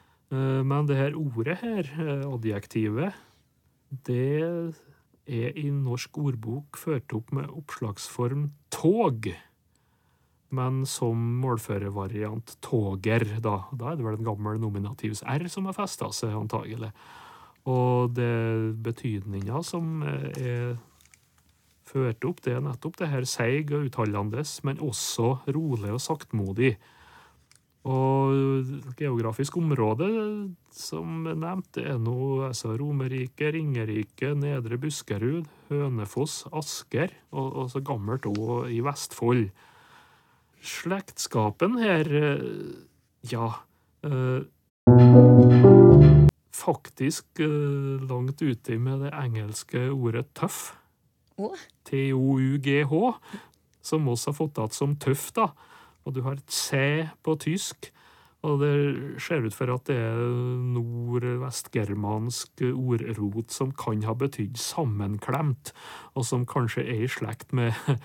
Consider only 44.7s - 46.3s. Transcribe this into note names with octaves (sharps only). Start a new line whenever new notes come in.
B2
B3 D4
B2
G3 D4 F4
D2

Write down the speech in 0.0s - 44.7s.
Eh, men det her ordet her, eh, adjektivet, det er i norsk ordbok ført opp med oppslagsform tog. Men som målførervariant toger, da. Da er det vel en gammel nominativs R som har festa seg, antagelig. Og det betydninga som er ført opp, det er nettopp det her seig og utholdende, men også rolig og saktmodig. Og geografisk område, som nevnt, er nå altså Romerike, Ringerike, Nedre Buskerud, Hønefoss, Asker, og, og så gammelt òg i Vestfold. Slektskapen her, ja eh,